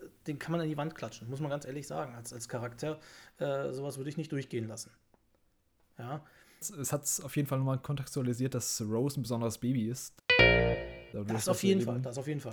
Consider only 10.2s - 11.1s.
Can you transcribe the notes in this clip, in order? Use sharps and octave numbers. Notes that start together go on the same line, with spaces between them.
B4
A#1 A#4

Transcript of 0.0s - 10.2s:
den kann man an die Wand klatschen, muss man ganz ehrlich sagen. Als, als Charakter, äh, sowas würde ich nicht durchgehen lassen. Ja. Es hat auf jeden Fall nochmal kontextualisiert, dass Rose ein besonderes Baby ist.